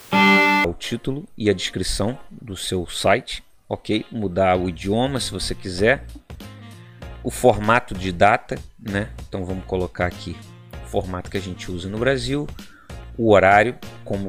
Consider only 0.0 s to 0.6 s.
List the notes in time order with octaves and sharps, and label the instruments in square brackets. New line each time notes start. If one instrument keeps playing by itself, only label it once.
[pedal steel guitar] G3 [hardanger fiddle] D4